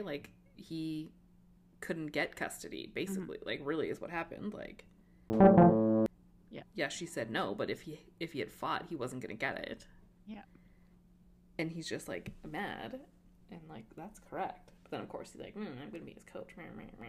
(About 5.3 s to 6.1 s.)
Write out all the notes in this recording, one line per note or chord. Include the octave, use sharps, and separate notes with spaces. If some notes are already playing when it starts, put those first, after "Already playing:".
Already playing: A2
G3
F3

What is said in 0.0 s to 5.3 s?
Like he couldn't get custody. Mm-hmm. Basically, like really is what happened. Like.